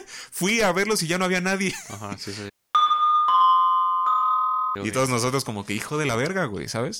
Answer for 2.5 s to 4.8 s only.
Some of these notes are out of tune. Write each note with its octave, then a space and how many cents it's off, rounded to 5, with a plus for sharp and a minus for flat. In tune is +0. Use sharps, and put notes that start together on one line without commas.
D#6 -35
C6 -15
D#6 +20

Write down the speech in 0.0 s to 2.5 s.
Fui a verlos y ya no había nadie. Ajá, sí, sí.